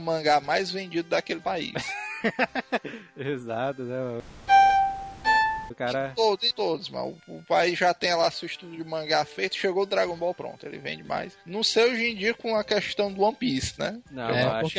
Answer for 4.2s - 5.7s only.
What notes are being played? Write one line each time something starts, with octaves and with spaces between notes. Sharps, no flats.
G5
A5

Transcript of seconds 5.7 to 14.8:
O cara. todos, em todos, mas o, o país já tem lá seu estudo de mangá feito, chegou o Dragon Ball pronto, ele vende mais. Não sei hoje em dia com a questão do One Piece, né? Não, eu É, acho porque que.